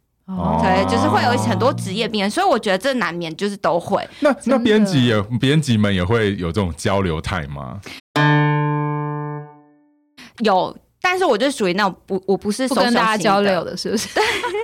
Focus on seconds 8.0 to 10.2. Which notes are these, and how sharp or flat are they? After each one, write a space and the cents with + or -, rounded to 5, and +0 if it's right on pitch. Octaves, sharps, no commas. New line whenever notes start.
D3 +15